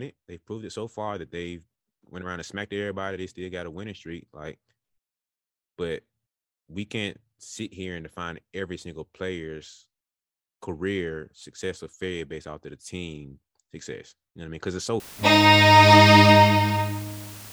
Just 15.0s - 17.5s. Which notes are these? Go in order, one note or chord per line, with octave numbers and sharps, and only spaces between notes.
G#2 D#4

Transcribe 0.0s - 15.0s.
it. They've proved it so far that they've went around and smacked everybody. They still got a winning streak. Like, but we can't sit here and define every single player's career success or failure based off of the team success. You know what I mean? Because it's so